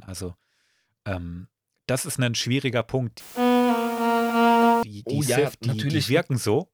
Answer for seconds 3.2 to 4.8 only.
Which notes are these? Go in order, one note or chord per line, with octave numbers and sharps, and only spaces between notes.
B3
A#3
A#3
A#3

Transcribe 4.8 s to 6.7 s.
Die, die Oh ja, Sith, die, die wirken so.